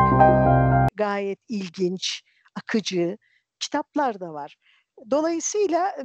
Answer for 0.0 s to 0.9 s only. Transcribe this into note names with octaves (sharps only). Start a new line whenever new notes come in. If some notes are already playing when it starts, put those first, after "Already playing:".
Already playing: C2 G5 C6
C3
D#5 G5
G3
C2 F5
F5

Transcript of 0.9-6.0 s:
gayet ilginç, akıcı kitaplar da var. Dolayısıyla